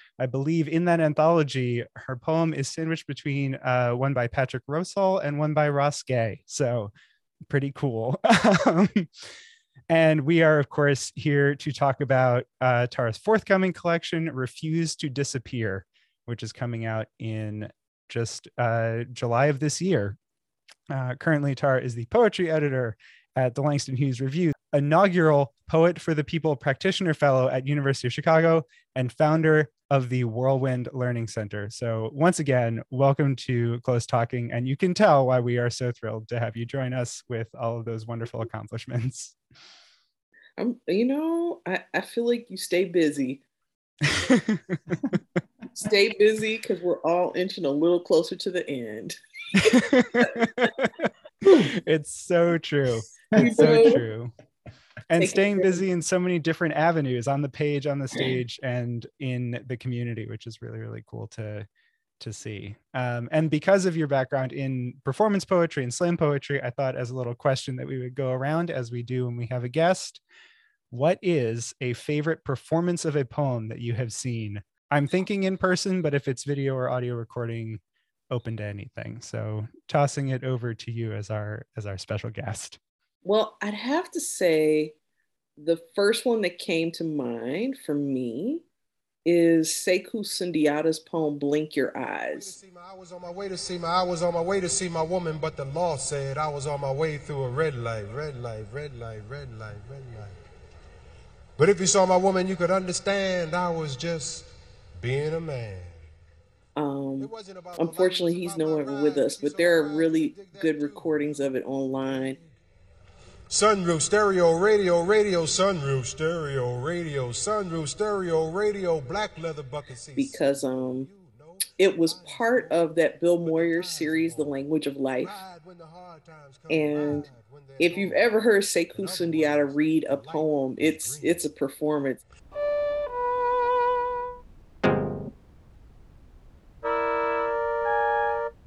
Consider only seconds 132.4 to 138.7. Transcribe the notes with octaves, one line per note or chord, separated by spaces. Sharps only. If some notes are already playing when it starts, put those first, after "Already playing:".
D5
B4
G1 A#2 F3 G#3 C4
E4 A#4 D5
G#5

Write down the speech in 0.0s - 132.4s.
I believe in that anthology, her poem is sandwiched between uh, one by Patrick Rosal and one by Ross Gay. So pretty cool. And we are, of course, here to talk about uh, Tara's forthcoming collection, Refuse to Disappear, which is coming out in just uh, July of this year. Uh, currently, Tara is the poetry editor at the Langston Hughes Review inaugural Poet for the People Practitioner Fellow at University of Chicago and founder of the Whirlwind Learning Center. So once again, welcome to Close Talking, and you can tell why we are so thrilled to have you join us with all of those wonderful accomplishments. I'm, you know, I, I feel like you stay busy. stay busy because we're all inching a little closer to the end. it's so true. It's so true. And staying busy in so many different avenues on the page on the stage and in the community which is really really cool to to see. Um, and because of your background in performance poetry and slam poetry i thought as a little question that we would go around as we do when we have a guest what is a favorite performance of a poem that you have seen? I'm thinking in person but if it's video or audio recording open to anything so tossing it over to you as our as our special guest well, I'd have to say the first one that came to mind for me is Sekou Sundiata's poem "Blink Your Eyes." I was on my way to see my I was on my way to see my woman, but the law said I was on my way through a red light, red light, red light, red light, red light. But if you saw my woman, you could understand I was just being a man. Um, unfortunately, he's no longer with us, but there are really good recordings of it online. Sunroof stereo radio radio sunroof stereo radio sunroof stereo radio black leather bucket seats. Because um it was part of that Bill Moyer series, The Language of Life. And if you've ever heard Sekou Sundiata read a poem, it's it's a performance.